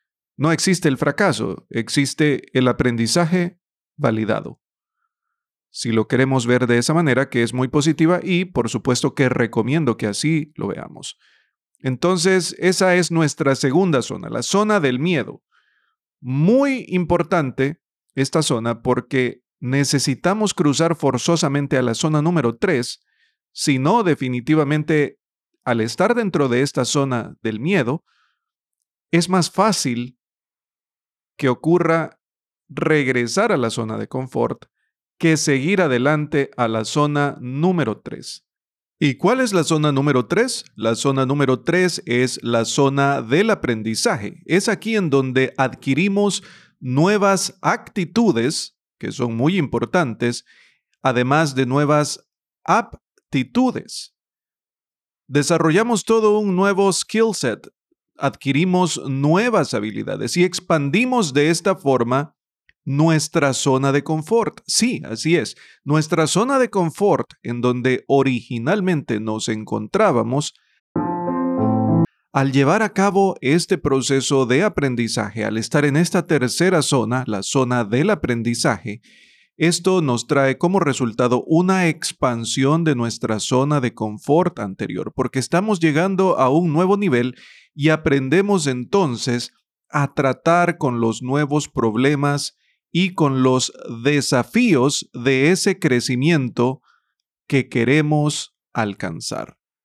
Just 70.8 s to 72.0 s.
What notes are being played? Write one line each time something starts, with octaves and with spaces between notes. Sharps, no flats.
F3
C4
A2
E3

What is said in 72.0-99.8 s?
al llevar a cabo este proceso de aprendizaje, al estar en esta tercera zona, la zona del aprendizaje, esto nos trae como resultado una expansión de nuestra zona de confort anterior, porque estamos llegando a un nuevo nivel y aprendemos entonces a tratar con los nuevos problemas y con los desafíos de ese crecimiento que queremos alcanzar,